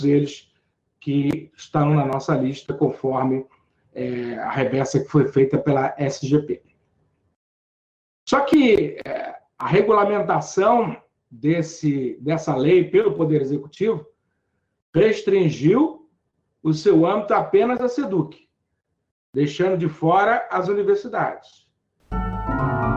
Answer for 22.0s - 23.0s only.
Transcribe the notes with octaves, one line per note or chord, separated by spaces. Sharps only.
G#1 F#3 A4 F#5
F#5
A1 C4 E4 A#4
C#3 G#3 A#3 F#4
A2 B3
F1 A#2 A3 C#4 D6 D#6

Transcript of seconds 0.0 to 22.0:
eles que estão na nossa lista, conforme é, a reversa que foi feita pela SGP. Só que é, a regulamentação desse, dessa lei pelo Poder Executivo restringiu o seu âmbito apenas à SEDUC, deixando de fora as universidades.